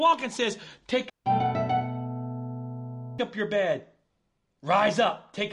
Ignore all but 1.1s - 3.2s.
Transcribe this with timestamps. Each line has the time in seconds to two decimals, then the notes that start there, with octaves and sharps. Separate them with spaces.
1.26 B2 G5
1.30 A3
1.40 F#5
1.55 E5
1.69 F#5